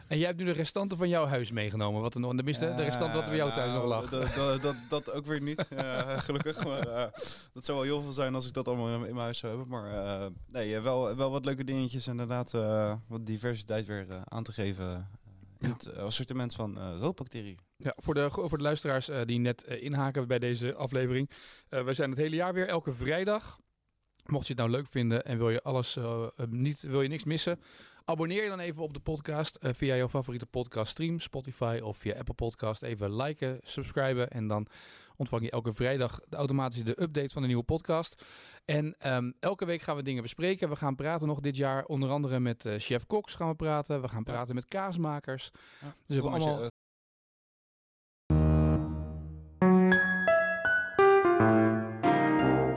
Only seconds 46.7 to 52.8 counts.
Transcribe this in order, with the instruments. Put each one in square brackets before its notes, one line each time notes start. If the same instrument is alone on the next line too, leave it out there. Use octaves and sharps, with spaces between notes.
[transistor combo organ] D#2
[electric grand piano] F#3
G#6
E5
F#6
G4
F4
A2
[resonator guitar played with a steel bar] C#3 G3 A#3 [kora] F3 [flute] D#4
[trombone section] C2 [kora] F5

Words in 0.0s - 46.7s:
En jij hebt nu de restanten van jouw huis meegenomen. Wat er nog, tenminste, de restanten wat er bij jou thuis nog Nou, lag. Dat, dat, dat, ook weer niet, gelukkig. Maar dat zou wel heel veel zijn als ik dat allemaal in, mijn huis zou hebben. Maar nee, wel, wel wat leuke dingetjes. Inderdaad, wat diversiteit weer aan te geven in het eh, assortiment van eh roodbacterie. Ja, voor, de, voor de luisteraars eh, die net inhaken bij deze aflevering. Wij zijn het hele jaar weer, elke vrijdag. Mocht je het nou leuk vinden en wil je alles niet, wil je niks missen, abonneer je dan even op de podcast eh, via jouw favoriete podcast stream, Spotify of via Apple Podcast. Even liken, subscriben en dan ontvang je elke vrijdag de automatisch de update van de nieuwe podcast. En ehm, elke week gaan we dingen bespreken. We gaan praten nog dit jaar onder andere met eh, chef Cox gaan we praten. We gaan Ja. praten met kaasmakers. Ja. Dus we allemaal...